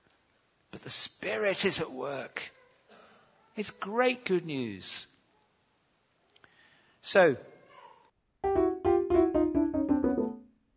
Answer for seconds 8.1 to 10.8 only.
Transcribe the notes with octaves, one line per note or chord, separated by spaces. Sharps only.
G4
E4 F#4
F4 G4
F4
E4 F#4
D#4 F4
D4 E4
C#4 D#4
C4 D4
B3 C#4
A3 B3